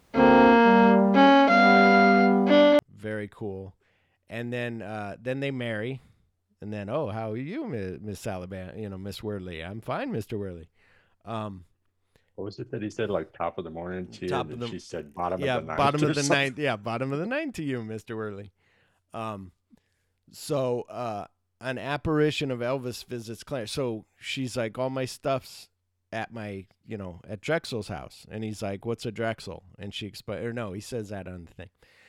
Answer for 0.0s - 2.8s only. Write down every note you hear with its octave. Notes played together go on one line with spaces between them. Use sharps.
D2 A#3 C4
G3
C#4
G3 B3 F5
D4